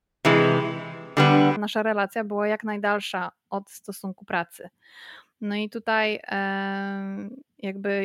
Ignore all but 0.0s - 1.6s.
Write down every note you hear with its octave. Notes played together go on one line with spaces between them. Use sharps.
C3 E3 G#3
D3 G3 B3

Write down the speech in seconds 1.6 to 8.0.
nasza relacja była jak najdalsza od stosunku pracy. No i tutaj jakby